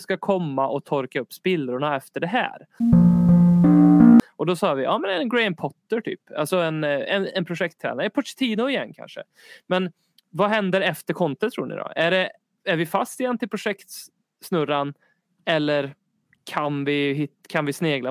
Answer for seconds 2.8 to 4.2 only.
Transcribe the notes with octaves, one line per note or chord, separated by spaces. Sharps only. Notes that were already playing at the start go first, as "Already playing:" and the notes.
Already playing: A#3
F3
F3
D4
A#3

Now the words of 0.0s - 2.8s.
ska komma och torka upp spillrorna efter det här?